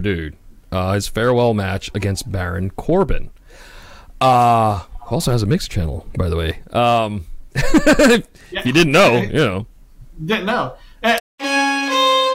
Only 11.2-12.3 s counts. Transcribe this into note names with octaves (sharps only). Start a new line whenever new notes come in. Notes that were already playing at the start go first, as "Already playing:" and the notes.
C#4 G#5
C5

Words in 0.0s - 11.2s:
dude. Uh, his farewell match against Baron Corbin. Uh, also has a mixed channel, by the way. Um, if you didn't know, you know. Didn't know. Uh,